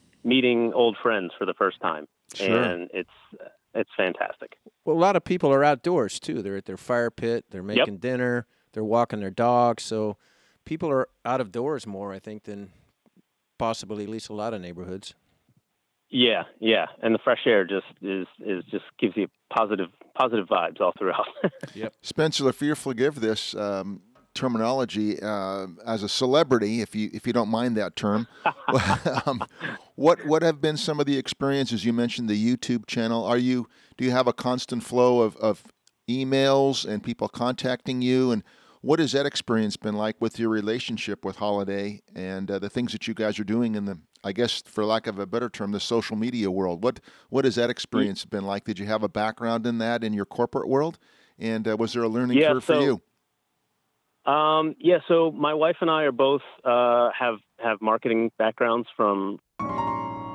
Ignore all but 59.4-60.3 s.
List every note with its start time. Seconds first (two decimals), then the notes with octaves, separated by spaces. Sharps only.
59.59 A#1 G#2 G3 C#4 C#6
59.69 C6
59.78 A#5
59.87 C6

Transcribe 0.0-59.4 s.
meeting old friends for the first time, sure. and it's it's fantastic. Well, a lot of people are outdoors too. They're at their fire pit. They're making yep. dinner. They're walking their dogs. So people are out of doors more, I think, than possibly at least a lot of neighborhoods. Yeah, yeah, and the fresh air just is is just gives you positive positive vibes all throughout. yep. Spencer, if you forgive this, um, terminology uh, as a celebrity, if you if you don't mind that term. um, what what have been some of the experiences you mentioned the YouTube channel? Are you do you have a constant flow of, of emails and people contacting you and What has that experience been like with your relationship with Holiday and uh, the things that you guys are doing in the, I guess, for lack of a better term, the social media world? What what has that experience been like? Did you have a background in that in your corporate world, and uh, was there a learning yeah, curve so, for you? Um, yeah, so my wife and I are both uh, have have marketing backgrounds from